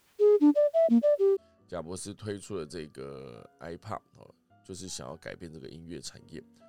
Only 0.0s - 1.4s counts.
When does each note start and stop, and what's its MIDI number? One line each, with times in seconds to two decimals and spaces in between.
0.20 0.36 68
0.41 0.50 62
0.56 0.67 74
0.74 0.86 76
0.90 0.98 58
1.03 1.14 74
1.19 1.34 67